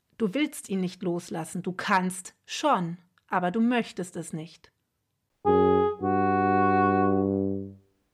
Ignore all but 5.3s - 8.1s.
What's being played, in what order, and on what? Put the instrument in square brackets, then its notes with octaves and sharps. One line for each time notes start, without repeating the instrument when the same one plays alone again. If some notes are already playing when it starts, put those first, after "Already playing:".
[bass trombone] F#2 [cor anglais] G#4
[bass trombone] G2 [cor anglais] F#4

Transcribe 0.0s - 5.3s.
du willst ihn nicht loslassen. Du kannst schon, aber du möchtest es nicht.